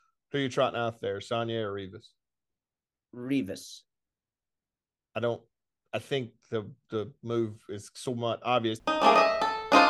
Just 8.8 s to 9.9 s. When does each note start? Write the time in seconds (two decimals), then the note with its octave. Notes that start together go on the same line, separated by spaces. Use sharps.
8.87 D#4
9.02 G3 A3 A#3 G#4
9.16 D#5 E5
9.41 A4
9.72 D4 D#4 F4 C5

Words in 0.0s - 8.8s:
who are you trotting out there, Saunier or Rivas? Rivas. I don't I think the the move is somewhat obvious.